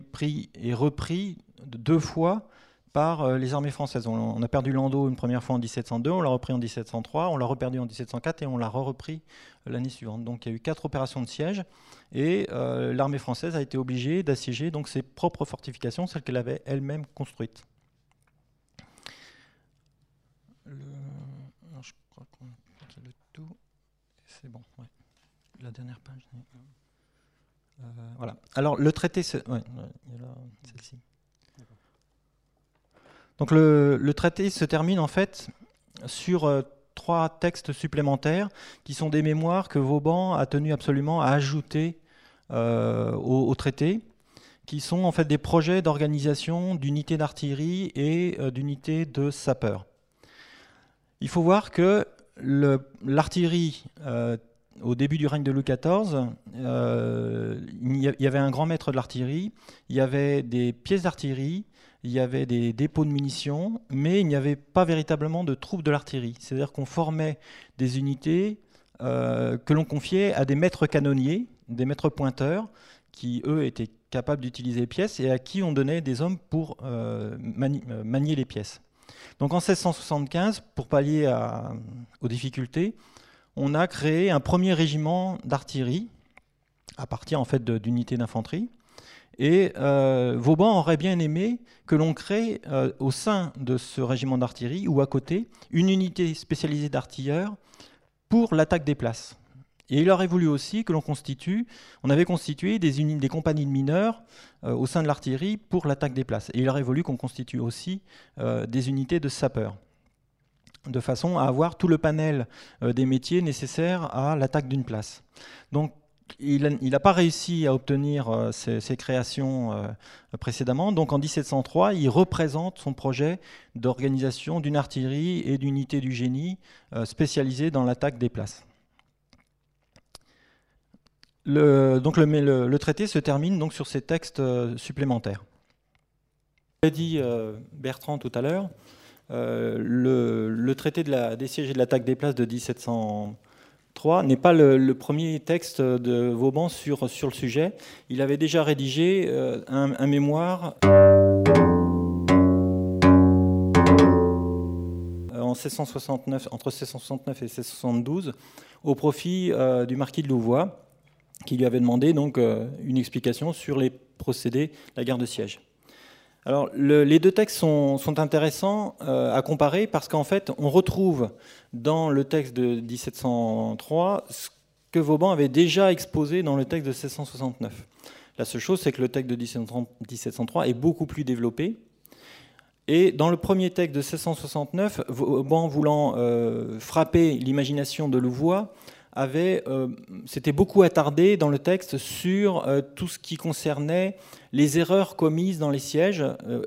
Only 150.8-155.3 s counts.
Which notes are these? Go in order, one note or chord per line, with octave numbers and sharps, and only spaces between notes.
G2
E2
F2
F#2
F#2
F2
F#2
F2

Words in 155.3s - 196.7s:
en 1669, entre 1669 et 1672 au profit euh, du marquis de Louvois, qui lui avait demandé donc une explication sur les procédés de la guerre de siège. Alors, les deux textes sont, intéressants euh, à comparer parce qu'en fait, on retrouve dans le texte de 1703 ce que Vauban avait déjà exposé dans le texte de 1669. La seule chose, c'est que le texte de 1703 est beaucoup plus développé. Et dans le premier texte de 1669, Vauban voulant euh, frapper l'imagination de Louvois, avait, euh, s'était beaucoup attardé dans le texte sur euh, tout ce qui concernait les erreurs commises dans les sièges, euh,